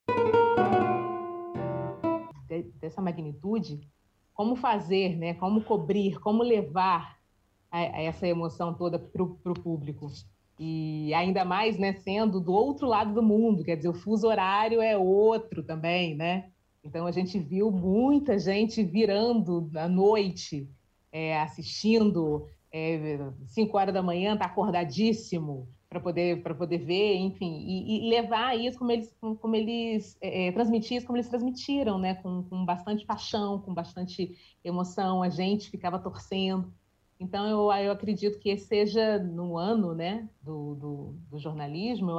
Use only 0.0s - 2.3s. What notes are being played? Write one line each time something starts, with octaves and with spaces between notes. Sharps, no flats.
B4
A#4
A4
A#4
B2 G#3 B3 F#4
G4
F#4
F4
F2 C3 E3 G3
E4